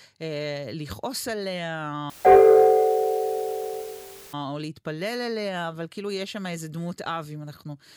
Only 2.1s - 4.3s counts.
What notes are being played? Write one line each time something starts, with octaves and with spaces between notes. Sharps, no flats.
G4 A4 C5 D5 F#5